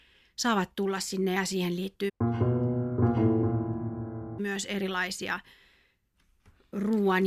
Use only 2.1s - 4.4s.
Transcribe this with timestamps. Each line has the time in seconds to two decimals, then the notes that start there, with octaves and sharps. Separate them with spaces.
2.20 A#2
2.41 B2
2.98 B2
3.02 A#2
3.17 A2
3.22 A#2
3.43 A#2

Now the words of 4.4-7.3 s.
myös erilaisia ruoan